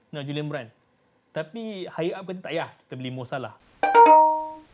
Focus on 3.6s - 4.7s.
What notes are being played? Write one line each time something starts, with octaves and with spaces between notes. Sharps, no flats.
G5
A#4
D#4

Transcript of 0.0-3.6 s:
Nak Julian Brand. Tapi high up kata tak payah kita beli Mo Salah.